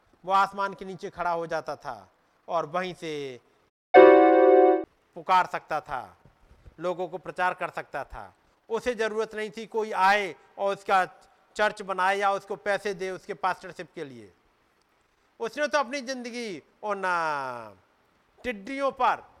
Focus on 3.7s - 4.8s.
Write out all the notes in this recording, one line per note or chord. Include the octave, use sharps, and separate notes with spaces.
E4 F#4 G4 C5 D5 F#5